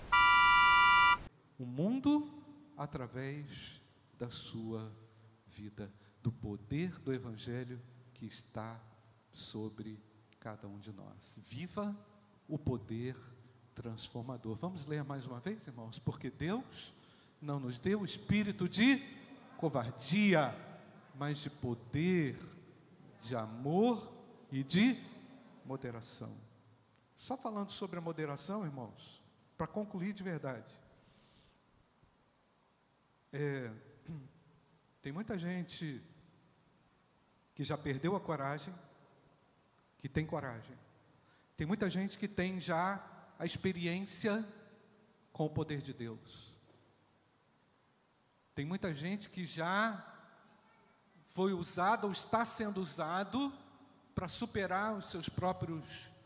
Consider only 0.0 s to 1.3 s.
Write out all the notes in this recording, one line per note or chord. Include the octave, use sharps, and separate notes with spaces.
B5 D6 F6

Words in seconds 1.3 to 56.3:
o mundo através da sua vida, do poder do Evangelho que está sobre cada um de nós. Viva o poder transformador. Vamos ler mais uma vez, irmãos? Porque Deus não nos deu o espírito de covardia, mas de poder, de amor e de moderação. Só falando sobre a moderação, irmãos, para concluir de verdade. É, tem muita gente que já perdeu a coragem, que tem coragem. Tem muita gente que tem já a experiência com o poder de Deus. Tem muita gente que já foi usado ou está sendo usado para superar os seus próprios